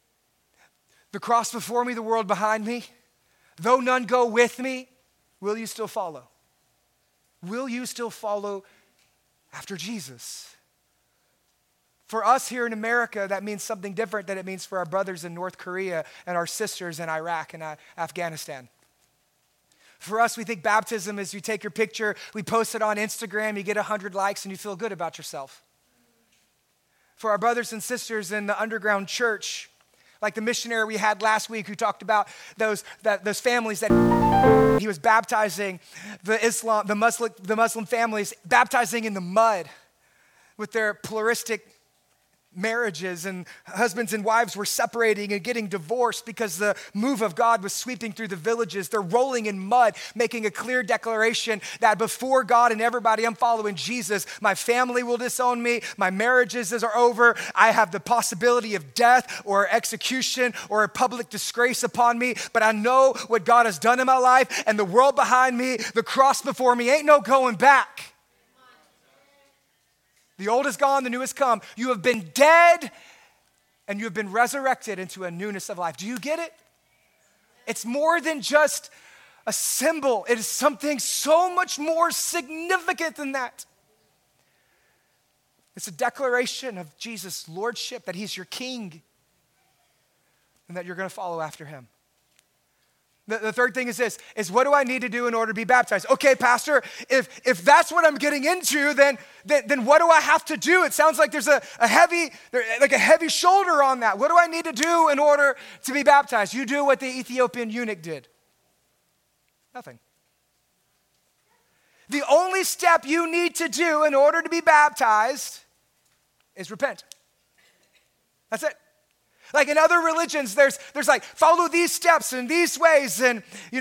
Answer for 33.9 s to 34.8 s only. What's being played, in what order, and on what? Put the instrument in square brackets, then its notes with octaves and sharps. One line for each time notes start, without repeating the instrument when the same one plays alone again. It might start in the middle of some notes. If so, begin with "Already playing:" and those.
Already playing: [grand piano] A#2 F3 A#3 D4
A#5
A5
G5
D3 A3 C4